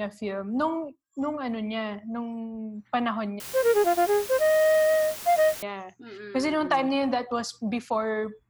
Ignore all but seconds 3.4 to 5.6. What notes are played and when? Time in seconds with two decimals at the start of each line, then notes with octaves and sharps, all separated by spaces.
3.54 C5
3.64 A#4
3.75 G#4
3.85 F4
3.97 F4
4.08 G#4
4.29 C5
4.40 D#5
5.26 F5
5.37 D#5